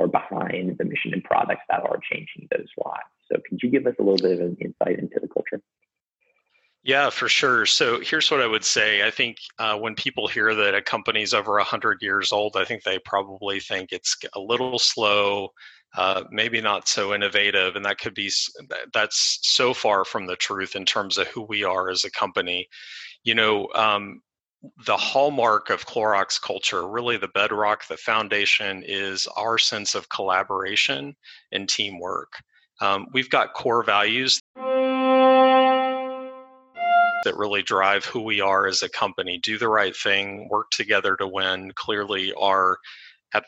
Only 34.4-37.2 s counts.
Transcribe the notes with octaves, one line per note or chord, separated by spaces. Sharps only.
C4
F5